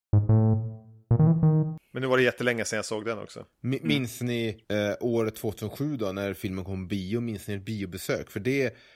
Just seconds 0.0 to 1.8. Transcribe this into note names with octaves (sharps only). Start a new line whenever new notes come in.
G#2
A2
A#2
D#3
E3
D#3